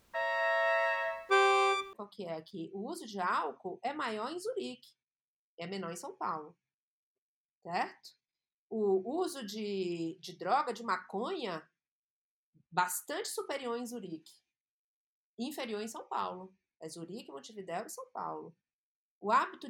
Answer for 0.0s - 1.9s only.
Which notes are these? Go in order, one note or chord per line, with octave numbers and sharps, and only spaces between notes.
C#5 E5 A#5
G4 C5 D6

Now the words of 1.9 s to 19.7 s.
qual que é aqui. O uso de álcool é maior em Zurique, é menor em São Paulo. Certo? O uso de, de droga, de maconha, bastante superior em Zurique, inferior em São Paulo. É Zurique, Montevidéu e São Paulo. O hábito